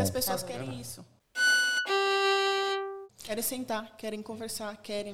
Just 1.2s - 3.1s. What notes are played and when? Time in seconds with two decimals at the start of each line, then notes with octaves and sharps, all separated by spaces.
1.37 F#6
1.88 G4